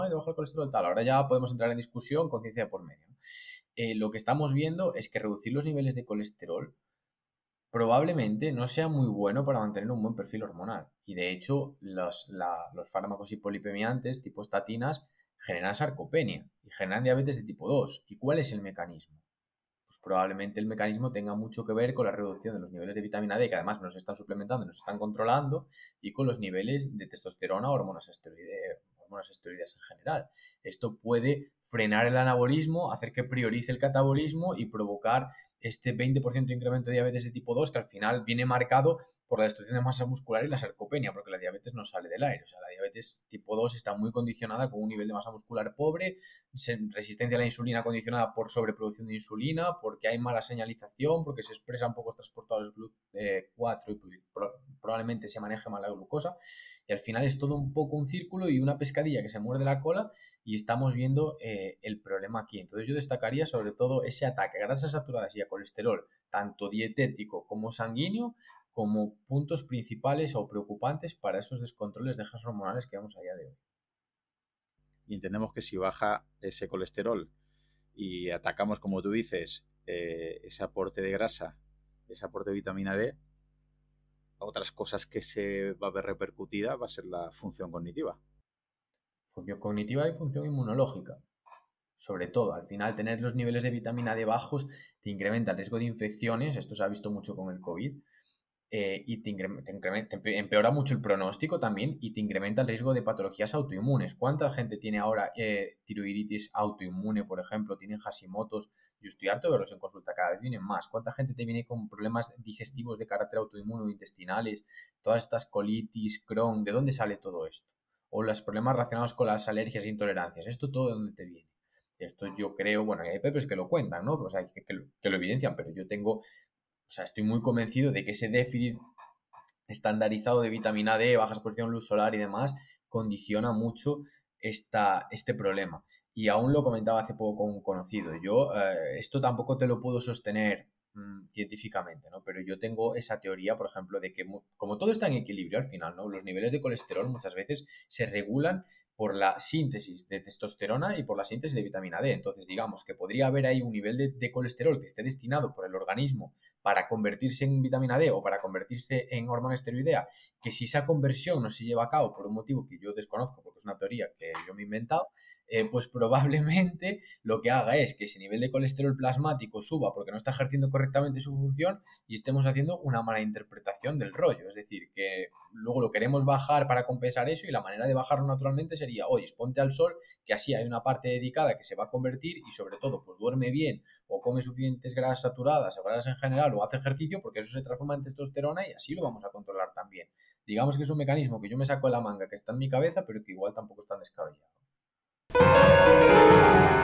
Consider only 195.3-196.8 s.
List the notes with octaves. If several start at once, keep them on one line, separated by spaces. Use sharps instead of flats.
B4
F#2 C5
C#5
F#2
C#5
D#3 B4
A#4
F#3 G#4
A4
F#2 G#4
G4
F#2 F#4
G4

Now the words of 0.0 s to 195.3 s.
Hay que bajar el colesterol tal, ahora ya podemos entrar en discusión con ciencia por medio. Eh, lo que estamos viendo es que reducir los niveles de colesterol probablemente no sea muy bueno para mantener un buen perfil hormonal. Y de hecho, los, los fármacos hipolipemiantes, tipo estatinas, generan sarcopenia y generan diabetes de tipo 2. ¿Y cuál es el mecanismo? Pues probablemente el mecanismo tenga mucho que ver con la reducción de los niveles de vitamina D, que además nos están suplementando, nos están controlando, y con los niveles de testosterona o hormonas hormonas esteroideas en general. Esto puede frenar el anabolismo, hacer que priorice el catabolismo y provocar este 20% de incremento de diabetes de tipo 2 que al final viene marcado por la destrucción de masa muscular y la sarcopenia, porque la diabetes no sale del aire. O sea, la diabetes tipo 2 está muy condicionada con un nivel de masa muscular pobre, resistencia a la insulina condicionada por sobreproducción de insulina, porque hay mala señalización, porque se expresan pocos transportadores GLUT4 y probablemente se maneje mal la glucosa. Y al final es todo un poco un círculo y una pescadilla que se muerde la cola y estamos viendo eh, el problema aquí. Entonces yo destacaría sobre todo ese ataque a grasas saturadas y a colesterol, tanto dietético como sanguíneo, como puntos principales o preocupantes para esos descontroles de gases hormonales que vemos a día de hoy. Y entendemos que si baja ese colesterol y atacamos, como tú dices, eh, ese aporte de grasa, ese aporte de vitamina D, otras cosas que se va a ver repercutida va a ser la función cognitiva. Función cognitiva y función inmunológica sobre todo. Al final, tener los niveles de vitamina D bajos te incrementa el riesgo de infecciones, esto se ha visto mucho con el COVID, eh, y te, empeora mucho el pronóstico también y te incrementa el riesgo de patologías autoinmunes. ¿Cuánta gente tiene ahora eh, tiroiditis autoinmune, por ejemplo? Tienen Hashimoto's. Yo estoy harto de verlos en consulta, cada vez vienen más. ¿Cuánta gente te viene con problemas digestivos de carácter autoinmune intestinales? Todas estas colitis, Crohn, ¿de dónde sale todo esto? O los problemas relacionados con las alergias e intolerancias. ¿Esto todo de dónde te viene? Esto yo creo, bueno, hay papers que lo cuentan, ¿no? O sea, que, que, lo evidencian, pero yo tengo, o sea, estoy muy convencido de que ese déficit estandarizado de vitamina D, baja exposición luz solar y demás, condiciona mucho esta, este problema. Y aún lo comentaba hace poco con un conocido. Yo eh, esto tampoco te lo puedo sostener mm, científicamente, ¿no? Pero yo tengo esa teoría, por ejemplo, de que como todo está en equilibrio al final, ¿no? Los niveles de colesterol muchas veces se regulan por la síntesis de testosterona y por la síntesis de vitamina D. Entonces, digamos que podría haber ahí un nivel de, colesterol que esté destinado por el organismo para convertirse en vitamina D o para convertirse en hormona esteroidea, que si esa conversión no se lleva a cabo por un motivo que yo desconozco, porque es una teoría que yo me he inventado, eh, pues probablemente lo que haga es que ese nivel de colesterol plasmático suba porque no está ejerciendo correctamente su función y estemos haciendo una mala interpretación del rollo. Es decir, que luego lo queremos bajar para compensar eso y la manera de bajarlo naturalmente sería sería, oye, ponte al sol, que así hay una parte dedicada que se va a convertir y sobre todo, pues duerme bien o come suficientes grasas saturadas grasas en general o hace ejercicio porque eso se transforma en testosterona y así lo vamos a controlar también. Digamos que es un mecanismo que yo me saco de la manga, que está en mi cabeza, pero que igual tampoco es tan descabellado.